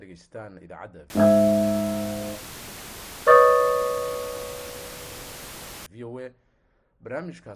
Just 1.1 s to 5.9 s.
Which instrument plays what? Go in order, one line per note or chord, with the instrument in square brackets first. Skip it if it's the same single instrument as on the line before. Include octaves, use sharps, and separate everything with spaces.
[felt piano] G#2 E5 G#6
[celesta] B4 C#5 D#5 C#6 D#6 A6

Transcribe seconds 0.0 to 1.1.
dhegeysataan idaacadda